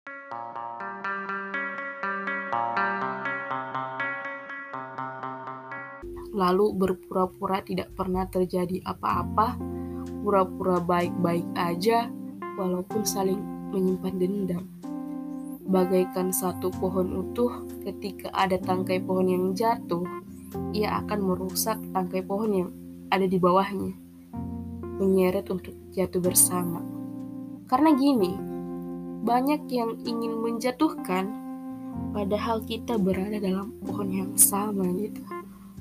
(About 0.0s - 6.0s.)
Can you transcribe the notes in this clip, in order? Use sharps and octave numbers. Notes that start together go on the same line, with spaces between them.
C#4
A#2
A#2
G3
G3
G3
C#4
C#4
G3
C#4
A#2
G3
C3
C#4
C3
C3
C#4
C#4
C#4
C3
C3
C3
C3
C#4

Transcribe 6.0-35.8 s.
lalu berpura-pura tidak pernah terjadi apa-apa, pura-pura baik-baik aja, walaupun saling menyimpan dendam. Bagaikan satu pohon utuh, ketika ada tangkai pohon yang jatuh, ia akan merusak tangkai pohon yang ada di bawahnya, menyeret untuk jatuh bersama. Karena gini, banyak yang ingin menjatuhkan, padahal kita berada dalam pohon yang sama gitu.